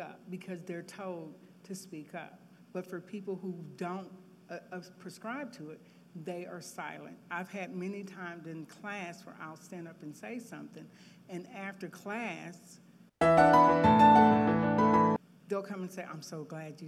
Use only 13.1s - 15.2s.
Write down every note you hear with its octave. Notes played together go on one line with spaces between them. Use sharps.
E3 E5
D4 F#5
B3 B5
E3
A2 A5
D4 A5
A3 F#5
A2
E3
D4
A3 B5
E3 B5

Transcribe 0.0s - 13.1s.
up because they're told to speak up. But for people who don't uh, uh, prescribe to it, they are silent. I've had many times in class where I'll stand up and say something, and after class,